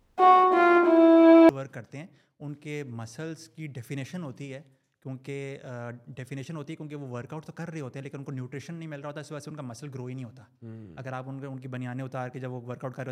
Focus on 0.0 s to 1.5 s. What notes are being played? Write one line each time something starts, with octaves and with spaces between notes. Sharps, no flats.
F#4
F4
E4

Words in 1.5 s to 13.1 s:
ورک کرتے ہیں ان کے مسلس کی ڈیفینیشن ہوتی ہے کیونکہ ڈیفینیشن ہوتی ہے کیونکہ وہ ورک آؤٹ تو کر رہے ہوتے ہیں لیکن ان کو نیوٹریشن نہیں مل رہا ہوتا اس وجہ سے ان کا مسل گرو ہی نہیں ہوتا اگر آپ ان کے ان کی بنیانے اتار کے جب وہ ورک آؤٹ کر رہے